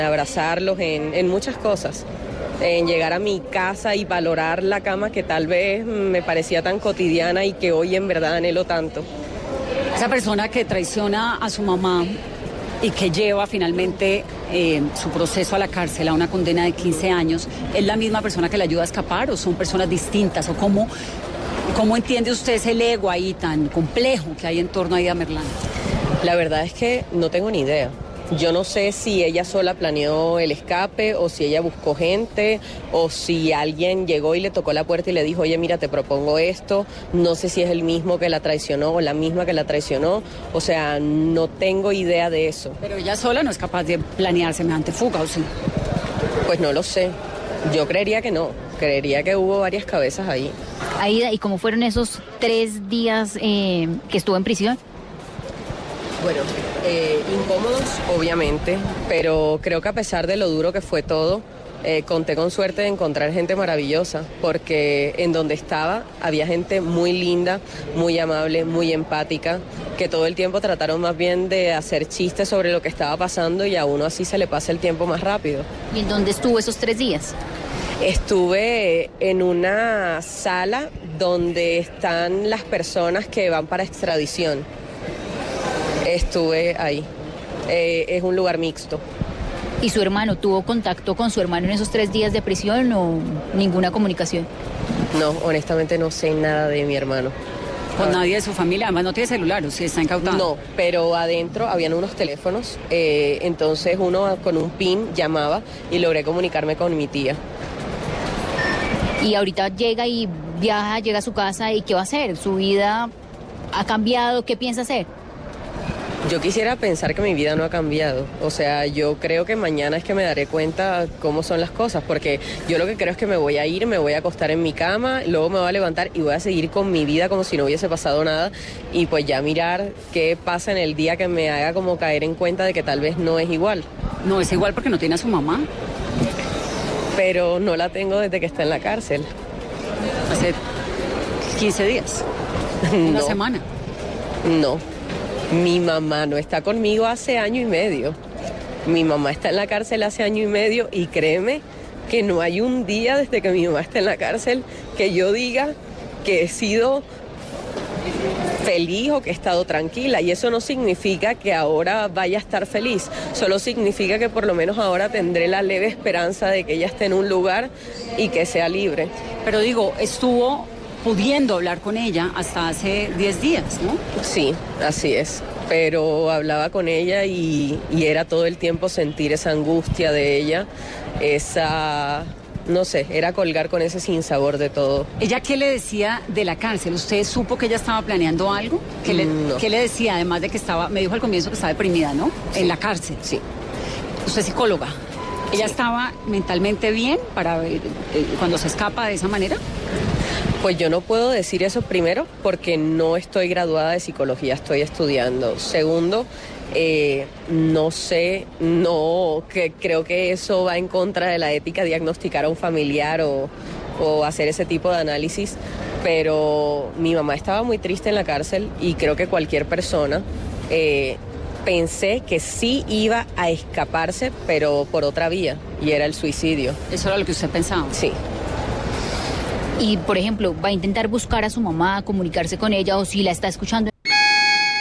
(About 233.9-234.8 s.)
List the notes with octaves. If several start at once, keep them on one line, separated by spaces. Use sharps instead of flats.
G#5 C#7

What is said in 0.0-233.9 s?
abrazarlos, en, muchas cosas en llegar a mi casa y valorar la cama que tal vez me parecía tan cotidiana y que hoy en verdad anhelo tanto. Esa persona que traiciona a su mamá y que lleva finalmente eh, su proceso a la cárcel a una condena de 15 años, ¿es la misma persona que le ayuda a escapar o son personas distintas? ¿O cómo, ¿Cómo entiende usted ese ego ahí tan complejo que hay en torno a Ida Merlán? La verdad es que no tengo ni idea. Yo no sé si ella sola planeó el escape o si ella buscó gente o si alguien llegó y le tocó la puerta y le dijo, oye, mira, te propongo esto. No sé si es el mismo que la traicionó o la misma que la traicionó. O sea, no tengo idea de eso. Pero ella sola no es capaz de planear semejante fuga, ¿o sí? Pues no lo sé. Yo creería que no. Creería que hubo varias cabezas ahí. Aida, ¿y cómo fueron esos tres días eh, que estuvo en prisión? Bueno, eh, incómodos, obviamente, pero creo que a pesar de lo duro que fue todo, eh, conté con suerte de encontrar gente maravillosa, porque en donde estaba había gente muy linda, muy amable, muy empática, que todo el tiempo trataron más bien de hacer chistes sobre lo que estaba pasando y a uno así se le pasa el tiempo más rápido. ¿Y en dónde estuvo esos tres días? Estuve en una sala donde están las personas que van para extradición. Estuve ahí. Eh, es un lugar mixto. ¿Y su hermano tuvo contacto con su hermano en esos tres días de prisión o ninguna comunicación? No, honestamente no sé nada de mi hermano. Con nadie de su familia, además no tiene celular, o si está incautado. No, pero adentro habían unos teléfonos, eh, entonces uno con un pin llamaba y logré comunicarme con mi tía. Y ahorita llega y viaja, llega a su casa y ¿qué va a hacer? ¿Su vida ha cambiado? ¿Qué piensa hacer? Yo quisiera pensar que mi vida no ha cambiado. O sea, yo creo que mañana es que me daré cuenta cómo son las cosas, porque yo lo que creo es que me voy a ir, me voy a acostar en mi cama, luego me voy a levantar y voy a seguir con mi vida como si no hubiese pasado nada y pues ya mirar qué pasa en el día que me haga como caer en cuenta de que tal vez no es igual. No es igual porque no tiene a su mamá. Pero no la tengo desde que está en la cárcel. Hace 15 días. Una No. semana. No, mi mamá no está conmigo hace año y medio. Mi mamá está en la cárcel hace año y medio y créeme que no hay un día desde que mi mamá está en la cárcel que yo diga que he sido feliz o que he estado tranquila y eso no significa que ahora vaya a estar feliz, solo significa que por lo menos ahora tendré la leve esperanza de que ella esté en un lugar y que sea libre. Pero digo, estuvo pudiendo hablar con ella hasta hace 10 días, ¿no? Sí, así es. Pero hablaba con ella y, y era todo el tiempo sentir esa angustia de ella, esa, no sé, era colgar con ese sinsabor de todo. ¿Ella qué le decía de la cárcel? ¿Usted supo que ella estaba planeando algo? ¿Qué le, No. qué le decía? Además de que estaba, me dijo al comienzo que estaba deprimida, ¿no? En la cárcel. Sí. Usted es psicóloga. ¿Ella Sí. estaba mentalmente bien para eh, eh, cuando se escapa de esa manera? Pues yo no puedo decir eso primero porque no estoy graduada de psicología, estoy estudiando. Segundo, eh, no sé, no, que creo que eso va en contra de la ética diagnosticar a un familiar o, o hacer ese tipo de análisis, pero mi mamá estaba muy triste en la cárcel y creo que cualquier persona eh, pensé que sí iba a escaparse, pero por otra vía, y era el suicidio. Eso era lo que usted pensaba. Sí. Y, por ejemplo, va a intentar buscar a su mamá, comunicarse con ella, o si la está escuchando